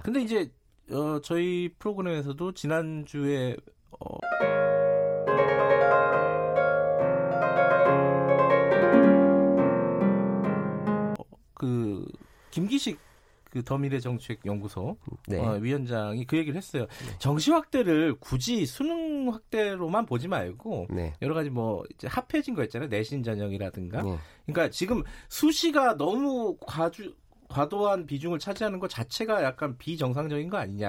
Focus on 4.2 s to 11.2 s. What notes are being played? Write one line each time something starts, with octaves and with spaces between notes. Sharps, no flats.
F5
D#5
G#2 D#3 A#4 C#5
D#2 C#3 G#4 C5
A#4 C#5
A#4 C#5
C5 D#5
A#4 C#5
F5
C5 D#5
D#2 D#3 C5 D#5
C#5 F5
F2 C3 D#3
F5
C5 D#5
C#5 F5
C5 D#5
C#5
F2 C#3 G#4 C5
C#5
C5
A#4 C#5
G2 D#3 G4 A#4
F4 G#4
A#3 C#4
G3 A#3
F2 C3 D#3
G3
G#2 D#3
G#3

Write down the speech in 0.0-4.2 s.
근데 이제 어, 저희 프로그램에서도 지난 주에 어,